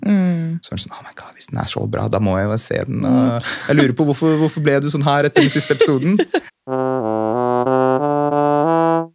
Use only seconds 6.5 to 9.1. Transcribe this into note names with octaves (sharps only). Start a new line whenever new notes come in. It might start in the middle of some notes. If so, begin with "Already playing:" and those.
C3
A2
B2
C3
D3
D3
E3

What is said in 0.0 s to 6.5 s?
mm. Så er sånn, oh my god, Hvis den er så bra, da må jeg jo se den. Og jeg lurer på hvorfor, hvorfor ble du sånn her etter den siste episoden?